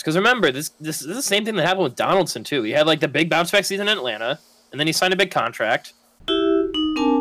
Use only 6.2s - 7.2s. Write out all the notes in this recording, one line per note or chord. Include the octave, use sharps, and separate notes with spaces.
E4 F#4 G4 E5
D#4
C4 D4 A#4 G#5 A5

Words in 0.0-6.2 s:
Because remember, this, this is the same thing that happened with Donaldson too. He had like the big bounce back season in Atlanta, and then he signed a big contract,